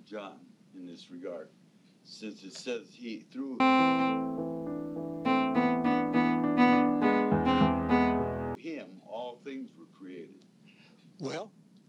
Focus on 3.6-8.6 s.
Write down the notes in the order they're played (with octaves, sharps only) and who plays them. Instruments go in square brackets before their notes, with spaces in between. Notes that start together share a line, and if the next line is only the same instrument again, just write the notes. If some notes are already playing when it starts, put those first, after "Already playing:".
Already playing: [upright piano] A3 [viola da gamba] C4
[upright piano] E3
A3
E3
D4
E3
[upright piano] A3 [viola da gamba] C4
[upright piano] E3 [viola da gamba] B3
[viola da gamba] B3 [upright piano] D4
[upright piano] E3 [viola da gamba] B3
[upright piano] D4
[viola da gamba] B3
[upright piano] D4
[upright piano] G#3 [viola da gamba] B3
[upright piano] E2
[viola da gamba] C4
[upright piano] E2
[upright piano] G#3 [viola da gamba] B3
[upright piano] B2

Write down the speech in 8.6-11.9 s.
him all things were created. Well,